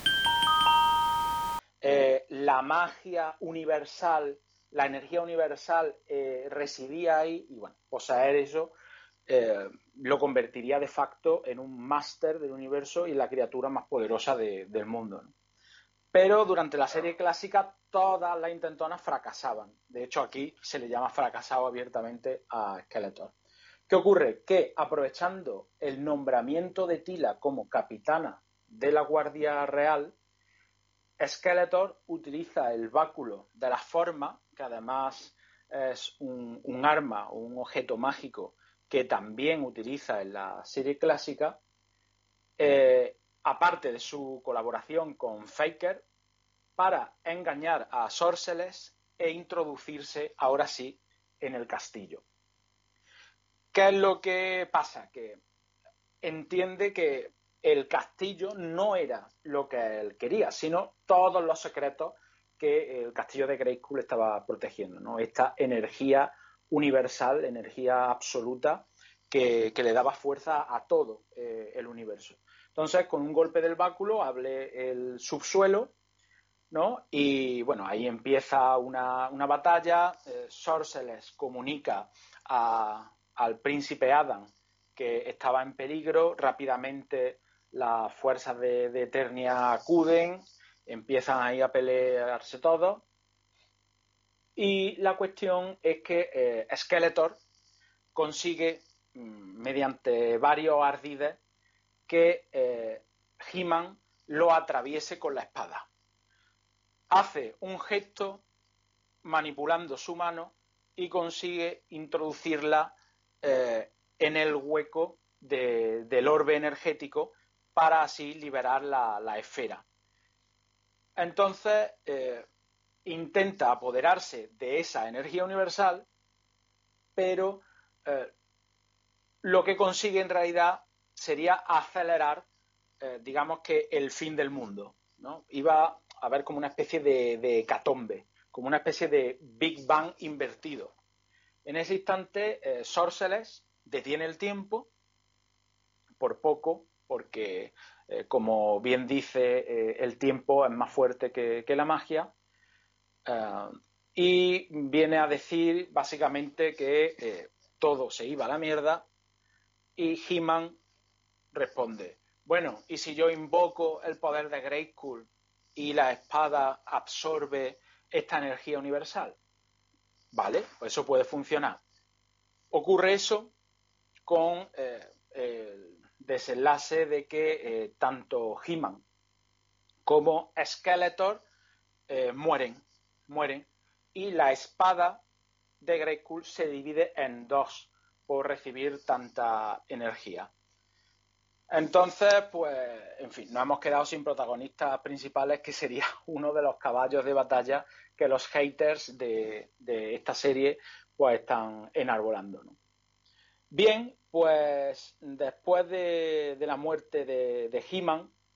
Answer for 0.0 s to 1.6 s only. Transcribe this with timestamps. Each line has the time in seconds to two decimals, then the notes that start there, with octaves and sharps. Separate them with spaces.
0.06 G6 G7
0.25 A#5 G7
0.43 G7
0.47 D#6
0.61 G7
0.66 A#5